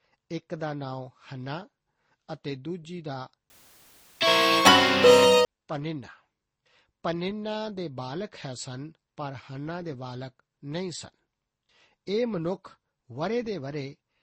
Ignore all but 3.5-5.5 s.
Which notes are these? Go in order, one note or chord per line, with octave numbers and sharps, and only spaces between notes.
E4 A#4 C5 C#6
G2 C4 C#4 F#4 B5
B4 D#5 A#5